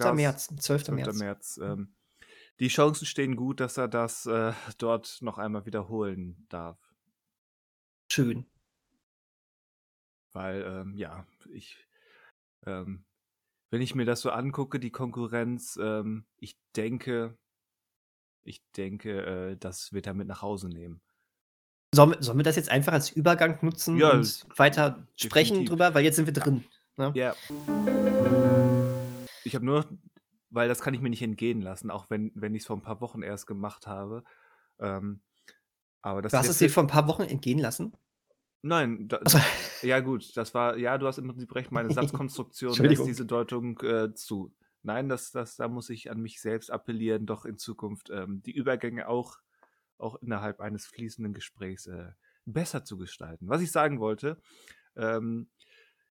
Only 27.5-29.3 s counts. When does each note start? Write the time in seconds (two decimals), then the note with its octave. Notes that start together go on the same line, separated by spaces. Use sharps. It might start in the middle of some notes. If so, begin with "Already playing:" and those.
Already playing: D3
27.68 G#3 D4
27.87 C4
27.94 G#3
28.06 C4
28.19 B2
28.25 C4
28.44 B2